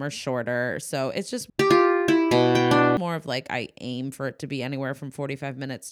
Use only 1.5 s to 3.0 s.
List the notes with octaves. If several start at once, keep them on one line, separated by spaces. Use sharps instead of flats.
G4
F4
E4
B2
G5
D4